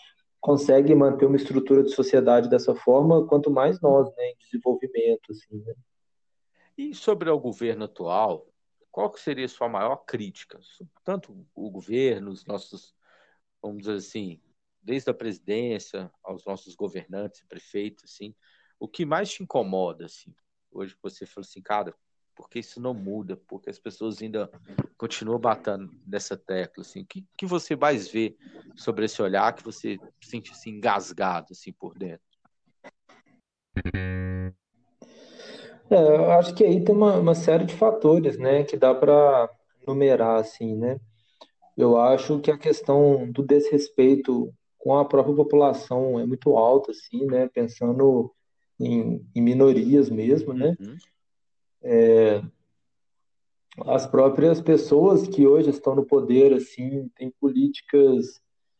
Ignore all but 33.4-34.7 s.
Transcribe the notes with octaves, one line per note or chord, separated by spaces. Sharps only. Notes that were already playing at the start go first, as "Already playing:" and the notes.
F2
E2
F#2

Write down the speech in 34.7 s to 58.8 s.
É, eu acho que aí tem uma, uma série de fatores, né, que dá para numerar, assim, né, eu acho que a questão do desrespeito com a própria população é muito alta, assim, né, pensando em, em minorias mesmo, né, uhum. é, as próprias pessoas que hoje estão no poder, assim, têm políticas